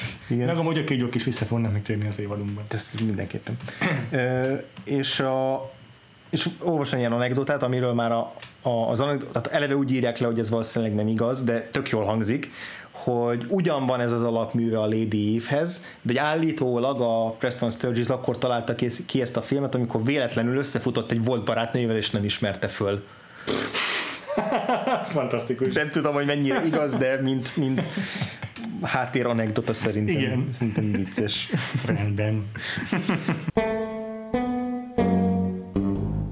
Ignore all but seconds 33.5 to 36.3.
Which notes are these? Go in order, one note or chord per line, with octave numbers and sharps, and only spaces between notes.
A3
B3
F#2 F#3 G#3 A#3
G2
G#1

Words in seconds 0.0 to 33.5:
igen. Meg amúgy a kígyók is vissza fognak még térni az évadunkban. Ez mindenképpen. e, és a és olvasom ilyen anekdotát, amiről már a, a, az anekdotát eleve úgy írják le, hogy ez valószínűleg nem igaz, de tök jól hangzik, hogy ugyan van ez az alapműve a Lady Eve-hez, de állítólag a Preston Sturges akkor találta ki ezt a filmet, amikor véletlenül összefutott egy volt barátnőjével, és nem ismerte föl. Fantasztikus. Nem tudom, hogy mennyire igaz, de mint, mint háttér anekdota szerintem, Igen. szerintem vicces. Rendben.